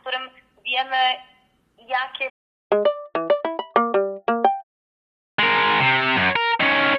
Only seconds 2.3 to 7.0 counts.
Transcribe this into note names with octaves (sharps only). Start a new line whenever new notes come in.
G#3
D5
E3
D5
E4
B5
A#3
G3
A#3
G5
G#3 A#4
C3
F#2
A#4
D#3 C#4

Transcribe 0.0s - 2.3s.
którym wiemy, jakie